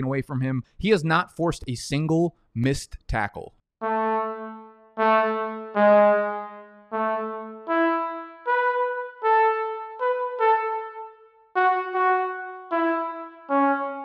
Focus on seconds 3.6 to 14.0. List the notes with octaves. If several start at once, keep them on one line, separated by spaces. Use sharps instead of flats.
A3
A3
G#3
A3
E4
B4
A4
B4
A4
F#4
F#4
E4
C#4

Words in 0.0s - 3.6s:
away from him. He has not forced a single missed tackle.